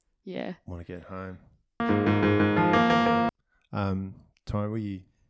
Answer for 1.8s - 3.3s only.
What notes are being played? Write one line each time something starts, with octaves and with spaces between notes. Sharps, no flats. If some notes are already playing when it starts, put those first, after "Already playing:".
Already playing: A#3
G#2
G#2
G#2
G#2
F3
A#3
A#3
A#3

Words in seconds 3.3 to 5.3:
Um, Ty, were you?